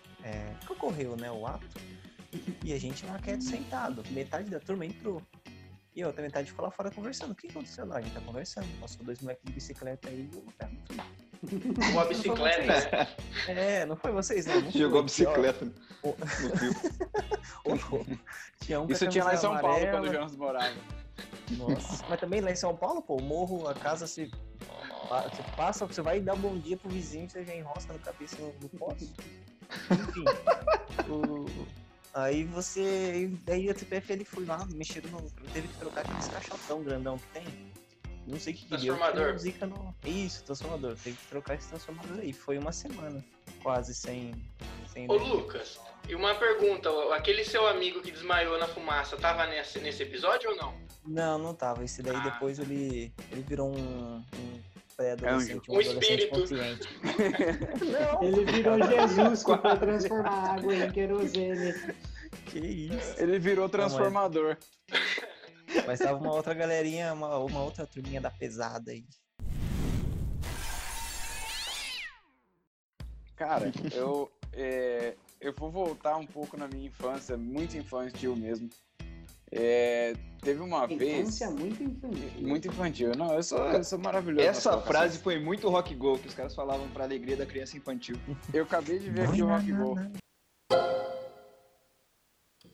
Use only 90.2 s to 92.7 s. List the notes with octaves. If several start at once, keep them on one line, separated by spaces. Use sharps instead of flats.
G#4 C5 E5 F5